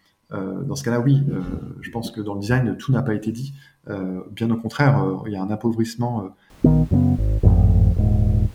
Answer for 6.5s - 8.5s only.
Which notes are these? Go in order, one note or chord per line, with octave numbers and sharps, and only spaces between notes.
A#1 D#3 B3
F#2 C#3 A3 B3
G#1
G#1 F2 A2
D#1 G#2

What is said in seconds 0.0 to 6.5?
euh dans ce cas-là, oui. Euh, je pense que dans le design, tout n'a pas été dit. Euh, bien au contraire, il y a un appauvrissement,